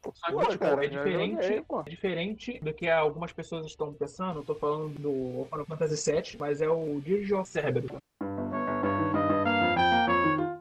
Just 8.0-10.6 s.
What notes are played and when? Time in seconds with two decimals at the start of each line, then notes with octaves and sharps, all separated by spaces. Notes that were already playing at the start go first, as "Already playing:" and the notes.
8.21 G2
8.37 G1
8.52 G1 C#5
8.67 G1
8.83 G2 C#5
8.98 D#3
9.14 G2 D#5
9.30 G2
9.45 A#3 F5
9.61 F2
9.76 F2 G5
9.92 A#3
10.07 F2 C#5
10.24 D#3
10.38 F4